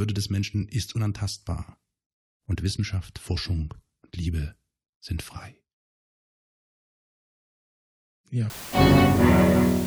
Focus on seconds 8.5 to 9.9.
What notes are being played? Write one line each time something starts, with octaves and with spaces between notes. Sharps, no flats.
G1 F2 C#3 F#4
E2 B2 F#3